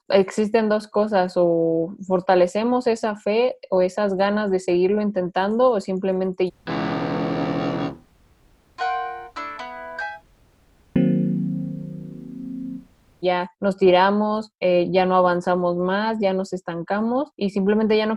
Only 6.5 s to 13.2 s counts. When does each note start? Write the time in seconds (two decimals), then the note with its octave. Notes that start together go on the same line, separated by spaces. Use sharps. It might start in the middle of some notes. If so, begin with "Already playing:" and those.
6.68 C#2 B2 E3
8.78 F4 A#4 F#5 G5
9.36 A3 D4 E4 E6
9.59 B3 E4
9.99 E5 G#5 G6
10.96 D#3 F#3 A#3 C4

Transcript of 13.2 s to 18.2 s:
ya nos tiramos, eh, ya no avanzamos más, ya nos estancamos y simplemente ya no